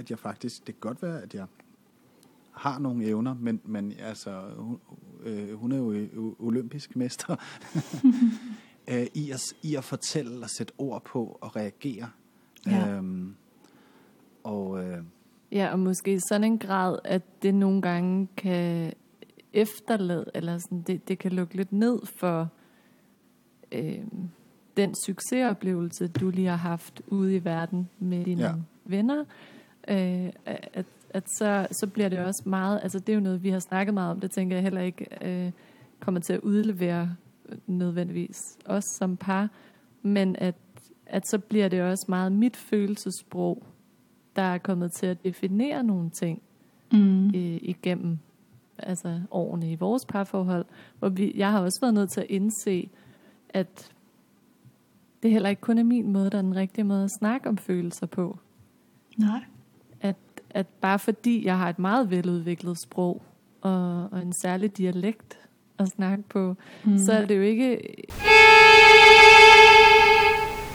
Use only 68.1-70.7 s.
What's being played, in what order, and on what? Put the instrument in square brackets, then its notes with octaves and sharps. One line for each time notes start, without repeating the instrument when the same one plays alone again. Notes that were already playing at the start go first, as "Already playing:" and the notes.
[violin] G#4 A4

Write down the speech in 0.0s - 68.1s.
at jeg faktisk, det kan godt være, at jeg har nogle evner, men, men altså, hun, øh, hun er jo øh, olympisk mester øh, i, at, i at fortælle og sætte ord på og reagere. Ja. Øhm, og øh, Ja, og måske sådan en grad, at det nogle gange kan efterlade, eller sådan, det, det kan lukke lidt ned for øh, den succesoplevelse, du lige har haft ude i verden med dine. Ja. venner. Øh, at, at så, så bliver det også meget, altså det er jo noget, vi har snakket meget om, det tænker jeg heller ikke øh, kommer til at udlevere nødvendigvis, også som par, men at, at så bliver det også meget mit følelsesprog, der er kommet til at definere nogle ting Mm. øh, igennem altså årene i vores parforhold, hvor vi, jeg har også været nødt til at indse, at det heller ikke kun er min måde, der er den rigtige måde at snakke om følelser på. Nej. At, at bare fordi jeg har et meget veludviklet sprog og, og en særlig dialekt at snakke på, Mm. så er det jo ikke